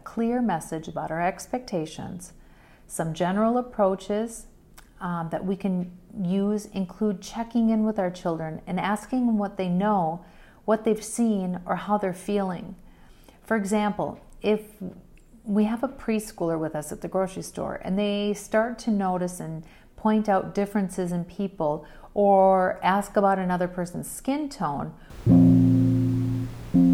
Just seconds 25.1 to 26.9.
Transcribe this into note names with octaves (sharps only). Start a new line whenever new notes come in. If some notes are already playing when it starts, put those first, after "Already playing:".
A#2 F3 C4
F3 C4